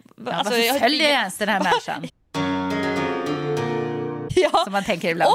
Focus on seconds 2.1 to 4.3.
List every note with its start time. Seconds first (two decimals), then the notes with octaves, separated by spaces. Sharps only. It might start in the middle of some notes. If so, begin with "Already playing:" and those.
2.34 F#2 F#3
2.70 G#3
2.83 F#3
2.96 F2 F3
3.26 D3
3.57 A#2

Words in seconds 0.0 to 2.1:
Ja, Alltså, varför jag- följer jag ens den här människan?